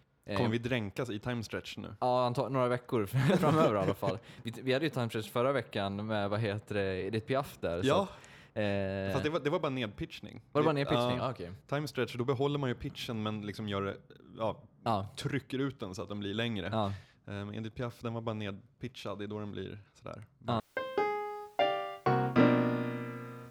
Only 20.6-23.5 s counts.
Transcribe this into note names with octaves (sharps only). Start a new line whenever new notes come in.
C5
G#4
G4 D5 F5
C2 A#3 F#4 C#6
B2 F3 A#3 C4 D4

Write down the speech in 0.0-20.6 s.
Eh, Kommer vi dränkas i time-stretch nu? Ja, anta, några veckor framöver i alla fall. Vi, vi hade ju time stretch förra veckan med, vad heter det, Edith Piaf där. så Ja, att, eh, fast det var, det var bara nedpitchning. var det bara nedpitchning? Ja. Ah, okej. Time stretch, då behåller man ju pitchen men liksom gör ja, Ja, trycker ut den så att den blir längre. ja. Um, Edith Piaf, den var bara nedpitchad, det är då den blir sådär Ja.